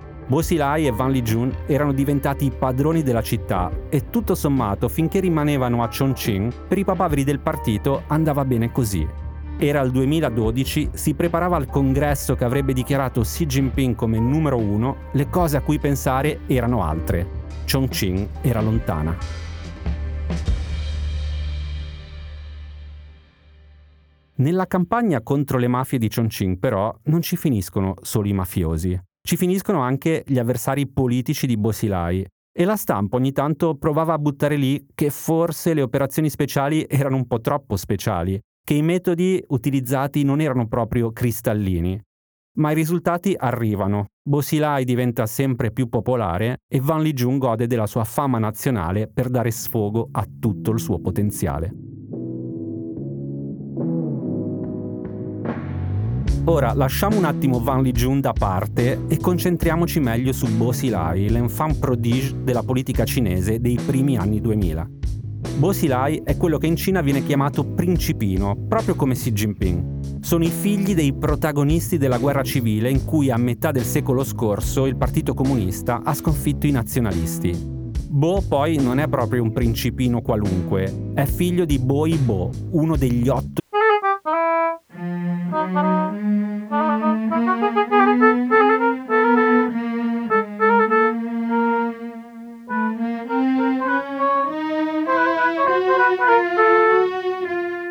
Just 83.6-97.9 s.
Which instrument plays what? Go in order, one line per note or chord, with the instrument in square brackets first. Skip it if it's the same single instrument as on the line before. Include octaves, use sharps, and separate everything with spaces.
[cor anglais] G#4
A4
G#4
G4
D#4
E4
[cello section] F3
[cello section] F#3 [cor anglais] D#4
[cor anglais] D4
D#4
[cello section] G#3
[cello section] A3 [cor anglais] D4
[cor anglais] D#4
D4
D#4
[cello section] A#3 [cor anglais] E4
[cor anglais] F#4
G#4
G#4
[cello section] B3 [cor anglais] G#4
[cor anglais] G4
G#4
A4
[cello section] C4 [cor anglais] A4
[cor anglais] G#4
A4
A#4
[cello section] B3 [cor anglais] A4
[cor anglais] A#4
A4
[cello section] A#3
[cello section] G#3 [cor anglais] A4
[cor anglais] A4
A#4
A4
[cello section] A#3 [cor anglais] A4
[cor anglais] A#4
[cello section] A3 [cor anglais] B4
[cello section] A#3
[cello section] C4 [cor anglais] A#4
[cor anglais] A#4
C5
[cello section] C#4 [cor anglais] B4
[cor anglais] C#5
[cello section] D#4
[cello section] E4 [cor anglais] C5
[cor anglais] B4
C5
B4
C#5
[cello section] F#4 [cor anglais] C5
[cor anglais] C5
B4
B4
[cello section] F4 [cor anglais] A#4
[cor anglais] A4
[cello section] F#4
F4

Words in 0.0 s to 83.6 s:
Bo Xilai e Wang Lijun erano diventati i padroni della città e tutto sommato finché rimanevano a Chongqing, per i papaveri del partito andava bene così. Era il 2012, si preparava al congresso che avrebbe dichiarato Xi Jinping come numero uno, le cose a cui pensare erano altre. Chongqing era lontana. Nella campagna contro le mafie di Chongqing però non ci finiscono solo i mafiosi, ci finiscono anche gli avversari politici di Bosilai e la stampa ogni tanto provava a buttare lì che forse le operazioni speciali erano un po' troppo speciali, che i metodi utilizzati non erano proprio cristallini. Ma i risultati arrivano, Bosilai diventa sempre più popolare e Van Lijun gode della sua fama nazionale per dare sfogo a tutto il suo potenziale. Ora lasciamo un attimo Van Lijun da parte e concentriamoci meglio su Bo Xilai, l'enfant prodige della politica cinese dei primi anni 2000. Bo Xilai è quello che in Cina viene chiamato principino, proprio come Xi Jinping. Sono i figli dei protagonisti della guerra civile in cui a metà del secolo scorso il Partito Comunista ha sconfitto i nazionalisti. Bo poi non è proprio un principino qualunque, è figlio di Bo, uno degli otto